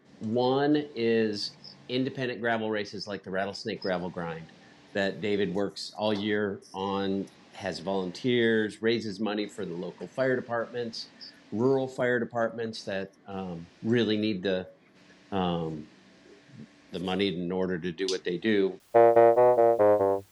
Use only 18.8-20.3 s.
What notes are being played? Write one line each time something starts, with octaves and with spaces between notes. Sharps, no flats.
A#2
A#2
B2
A#2
G#2
G2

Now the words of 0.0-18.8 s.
One is independent gravel races like the Rattlesnake Gravel Grind that David works all year on has volunteers, raises money for the local fire departments, rural fire departments that um, really need the um, the money in order to do what they do.